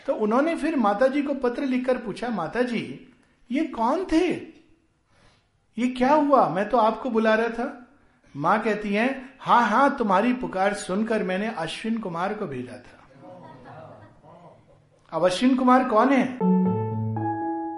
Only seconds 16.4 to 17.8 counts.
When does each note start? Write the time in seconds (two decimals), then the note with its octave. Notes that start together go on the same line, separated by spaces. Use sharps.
16.41 F#3 A4
16.66 A2 A4
16.91 A2
17.16 E4 G#5
17.42 E4